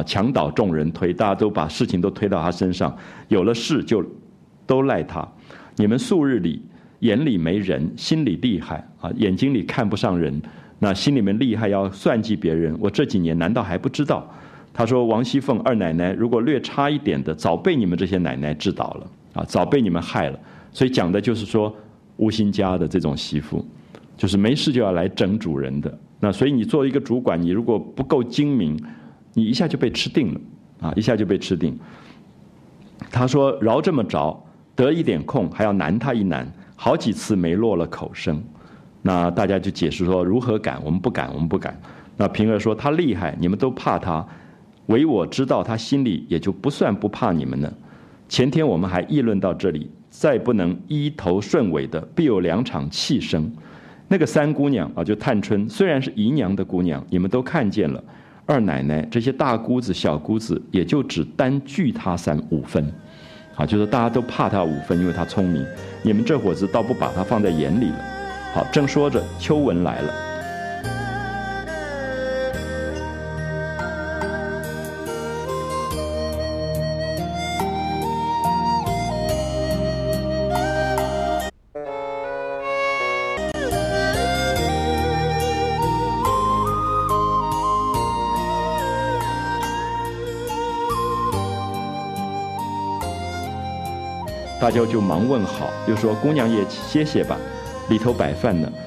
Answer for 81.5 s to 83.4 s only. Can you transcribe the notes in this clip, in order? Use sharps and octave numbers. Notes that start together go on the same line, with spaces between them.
D3
C#3 A4
B4
C#5
B2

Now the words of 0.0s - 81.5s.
墙倒众人推，大家都把事情都推到她身上，有了事就都赖她。你们素日里眼里没人，心里厉害啊！眼睛里看不上人，那心里面厉害要算计别人。我这几年难道还不知道？他说：“王熙凤二奶奶如果略差一点的，早被你们这些奶奶治倒了啊，早被你们害了。所以讲的就是说，吴兴家的这种媳妇，就是没事就要来整主人的。那所以你作为一个主管，你如果不够精明，你一下就被吃定了啊，一下就被吃定。”他说：“饶这么着，得一点空还要难他一难，好几次没落了口声。那大家就解释说，如何敢？我们不敢，我们不敢。那平儿说他厉害，你们都怕他。”唯我知道，他心里也就不算不怕你们了。前天我们还议论到这里，再不能一头顺尾的，必有两场气生。那个三姑娘啊，就探春，虽然是姨娘的姑娘，你们都看见了。二奶奶这些大姑子、小姑子，也就只单惧她三五分，啊，就是大家都怕她五分，因为她聪明。你们这伙子倒不把她放在眼里了。好，正说着，秋纹来了。